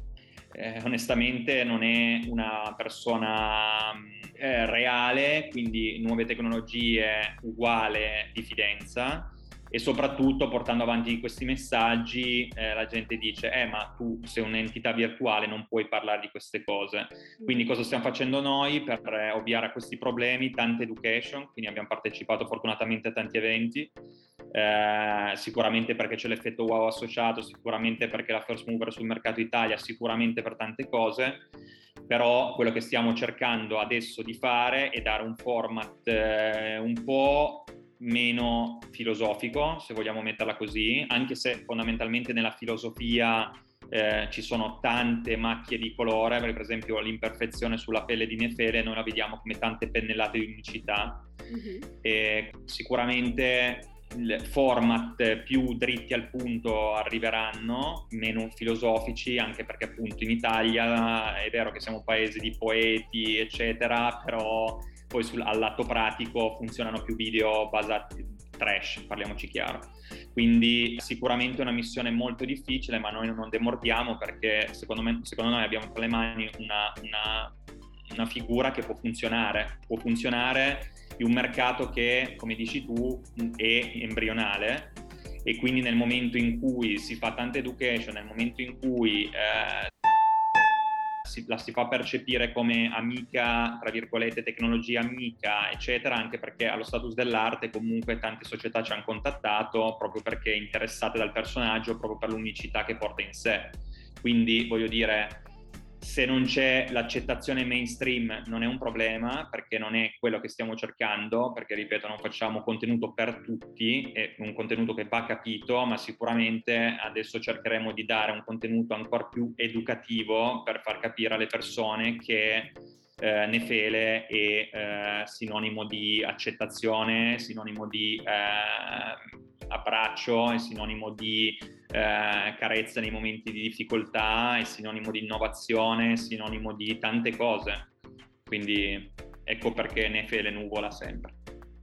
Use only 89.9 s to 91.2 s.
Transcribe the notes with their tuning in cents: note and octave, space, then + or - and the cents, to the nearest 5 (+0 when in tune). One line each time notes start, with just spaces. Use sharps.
A5 +5
A5 -25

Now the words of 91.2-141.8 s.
si, la si fa percepire come amica, tra virgolette, tecnologia amica, eccetera, anche perché allo status dell'arte comunque tante società ci hanno contattato proprio perché interessate dal personaggio, proprio per l'unicità che porta in sé. Quindi voglio dire, se non c'è l'accettazione mainstream non è un problema perché non è quello che stiamo cercando, perché ripeto non facciamo contenuto per tutti, è un contenuto che va capito, ma sicuramente adesso cercheremo di dare un contenuto ancora più educativo per far capire alle persone che eh, Nefele è eh, sinonimo di accettazione, sinonimo di eh, abbraccio, è sinonimo di eh, carezza nei momenti di difficoltà, è sinonimo di innovazione, è sinonimo di tante cose. Quindi ecco perché Nefele nuvola sempre.